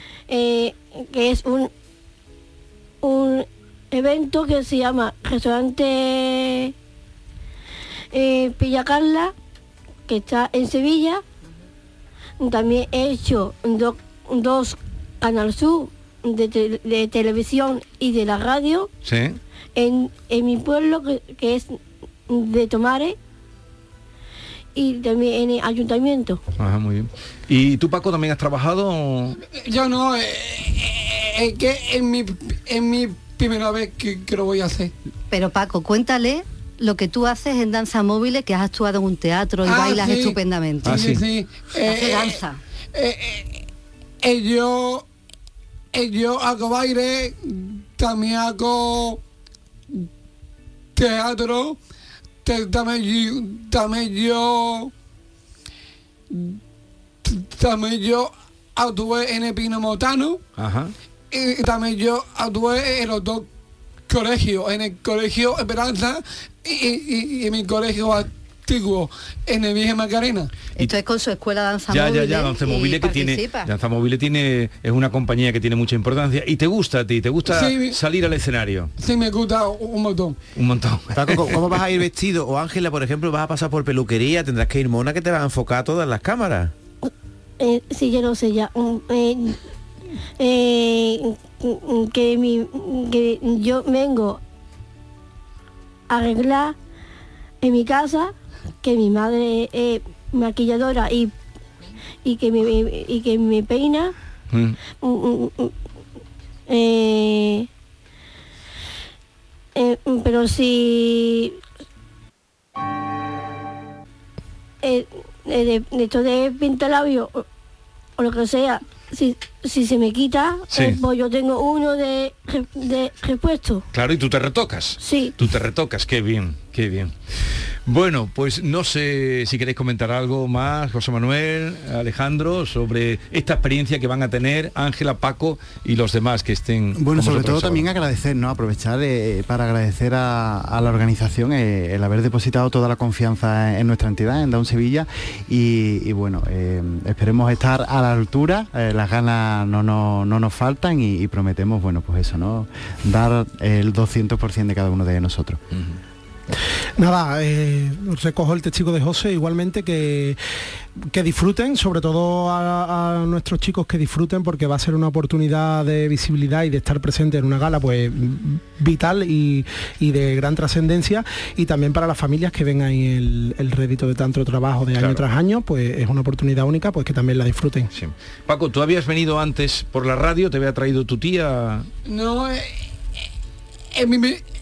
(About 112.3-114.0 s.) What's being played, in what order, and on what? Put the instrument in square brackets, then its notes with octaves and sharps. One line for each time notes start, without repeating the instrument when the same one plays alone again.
[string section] G#1 D3 G5 [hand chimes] C#6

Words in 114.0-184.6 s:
eh, de, de, esto de pintalabio o, o lo que sea si, si se me quita, pues yo tengo uno de, de repuesto. Claro, y tú te retocas. Sí. Tú te retocas, qué bien, qué bien. Bueno, pues no sé si queréis comentar algo más, José Manuel, Alejandro, sobre esta experiencia que van a tener Ángela, Paco y los demás que estén. Bueno, sobre todo también agradecer, ¿no? Aprovechar eh, para agradecer a, la organización eh, el haber depositado toda la confianza en nuestra entidad, en Down Sevilla, y, bueno, eh, esperemos estar a la altura, las ganas no, no, nos faltan y, prometemos, bueno, pues eso, ¿no? Dar el 200% de cada uno de nosotros. Nada, eh, recojo el testigo de José igualmente que, que disfruten, sobre todo a, nuestros chicos que disfruten porque va a ser una oportunidad de visibilidad y de estar presente en una gala pues vital y, de gran trascendencia y también para las familias que ven ahí el, rédito de tanto trabajo de año tras año, pues es una oportunidad única pues que también la disfruten. Paco, tú habías venido antes por la radio, te había traído tu tía. No, eh, eh, mi,